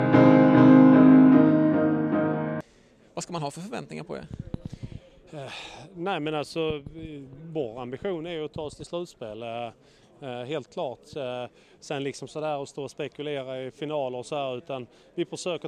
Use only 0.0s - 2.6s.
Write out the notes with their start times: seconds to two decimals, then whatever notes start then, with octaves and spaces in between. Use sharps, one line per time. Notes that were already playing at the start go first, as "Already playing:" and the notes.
Already playing: C2 C3 D#3 G#3 C4
0.13 C2 C3 D#3 G#3 C4
0.53 C2 C3 D#3 G#3 C4
0.93 C2 C3 D#3 G#3 C4
1.32 G#2 D#3 A#3 D#4
1.72 G#2 D#3 A#3 D#4
2.12 G#2 D#3 A#3 D#4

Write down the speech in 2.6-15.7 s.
vad ska man ha för förväntningar på er? Eh, nej men alltså vår ambition är att ta oss till slutspel. Eh, helt klart. Eh, sen liksom sådär att stå och spekulera i finaler och så här utan vi försöker